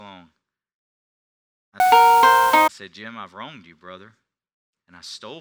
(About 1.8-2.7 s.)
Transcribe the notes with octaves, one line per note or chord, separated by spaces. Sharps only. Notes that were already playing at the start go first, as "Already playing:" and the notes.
Already playing: F#5
A#4
C5
D#4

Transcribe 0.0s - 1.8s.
long. I